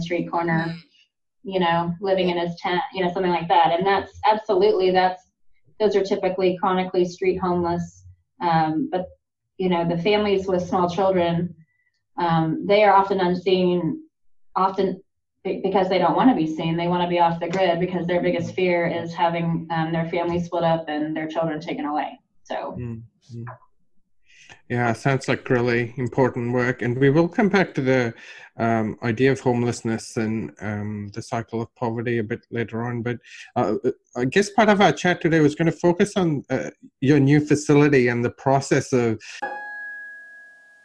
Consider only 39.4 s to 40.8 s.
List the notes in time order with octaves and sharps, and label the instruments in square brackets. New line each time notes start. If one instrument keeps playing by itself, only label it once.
[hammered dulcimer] G#5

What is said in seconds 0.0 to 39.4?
street corner, you know, living in his tent, you know, something like that. And that's absolutely that's those are typically chronically street homeless. Um, but you know, the families with small children, um, they are often unseen, often because they don't want to be seen. They want to be off the grid because their biggest fear is having um, their family split up and their children taken away. So. Mm-hmm. Yeah, sounds like really important work. And we will come back to the um, idea of homelessness and um, the cycle of poverty a bit later on. But uh, I guess part of our chat today was going to focus on uh, your new facility and the process of